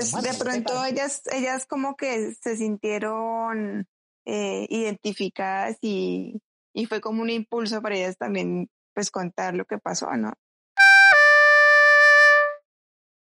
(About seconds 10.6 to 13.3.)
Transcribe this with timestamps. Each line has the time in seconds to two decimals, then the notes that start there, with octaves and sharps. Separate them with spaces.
10.79 G5
11.13 D5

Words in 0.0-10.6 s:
Pues marzo, de pronto tetas. ellas, ellas como que se sintieron eh, identificadas y, y fue como un impulso para ellas también pues contar lo que pasó, ¿no?